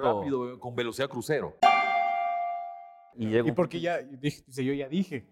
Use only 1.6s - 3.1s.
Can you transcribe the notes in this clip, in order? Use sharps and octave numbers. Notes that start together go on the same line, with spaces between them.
F5 G5 D6